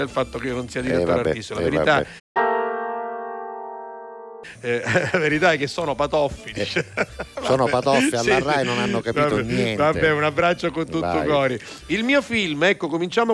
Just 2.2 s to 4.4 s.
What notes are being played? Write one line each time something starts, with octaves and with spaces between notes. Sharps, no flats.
A3 A#3 G4 A#5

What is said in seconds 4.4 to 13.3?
eh, la verità è che sono patoffi. dice. sono patoffi, alla Rai non hanno capito vabbè, niente. Vabbè, un abbraccio con tutto Vai. cuore. Il mio film, ecco, cominciamo